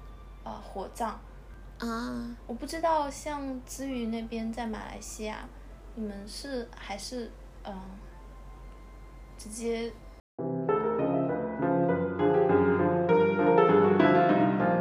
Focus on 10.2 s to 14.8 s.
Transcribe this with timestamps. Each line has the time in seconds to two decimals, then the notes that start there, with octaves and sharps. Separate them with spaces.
10.39 C3 E3
10.68 D2 A4
10.83 A#4
10.98 C#3 F3 D#5
11.14 E5
11.28 D2 B4
11.59 C#3 F3
11.89 F#2 B4
12.19 D3 F3 G#4
12.34 G4
12.49 F#2 G#4
12.79 D3 F3
13.09 G2 A#4
13.39 D3 F3
13.46 A#4
13.58 A4
13.69 G2 G#4
13.84 F#4
13.99 D3 F3 E4
14.15 F4
14.29 C2 D#4
14.60 A#2 F3 F4